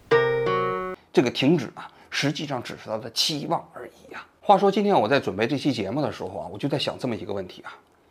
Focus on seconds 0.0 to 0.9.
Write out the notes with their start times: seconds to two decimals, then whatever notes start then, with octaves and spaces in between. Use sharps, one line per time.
0.11 C3 A#4
0.46 F#3